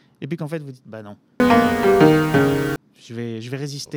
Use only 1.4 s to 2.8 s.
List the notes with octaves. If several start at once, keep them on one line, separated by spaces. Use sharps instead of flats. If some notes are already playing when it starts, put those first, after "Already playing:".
Already playing: G#3 B3
A#3
G3
D#3
C#3